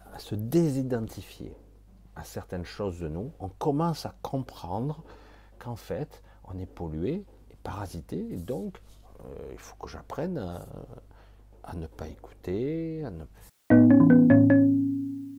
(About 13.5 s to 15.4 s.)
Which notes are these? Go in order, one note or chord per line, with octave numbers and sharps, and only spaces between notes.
A2 B3 D#4
C#4
E3
B3
A2 C#4
C#4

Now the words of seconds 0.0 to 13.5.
se désidentifier à certaines choses de nous, on commence à comprendre qu'en fait, on est pollué et parasité, et donc, euh, il faut que j'apprenne à, à ne pas écouter, à ne-